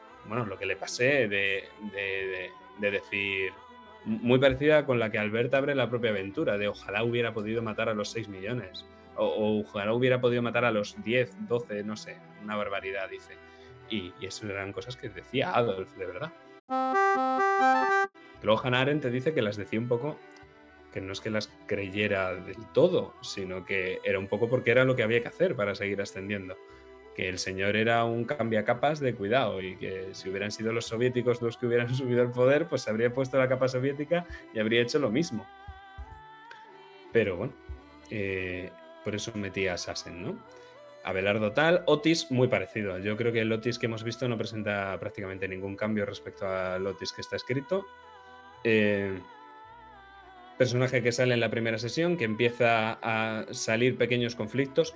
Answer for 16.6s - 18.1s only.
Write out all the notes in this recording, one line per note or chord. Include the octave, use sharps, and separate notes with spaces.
C4
G4
C4
G4
C4 G5
A5
G4
G5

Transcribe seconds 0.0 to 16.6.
bueno, lo que le pasé de, de- de- de decir, muy parecida con la que Albert abre la propia aventura, de ojalá hubiera podido matar a los 6 millones, o, o ojalá hubiera podido matar a los 10, 12, no sé, una barbaridad, dice. Y, y eso eran cosas que decía Adolf, de verdad.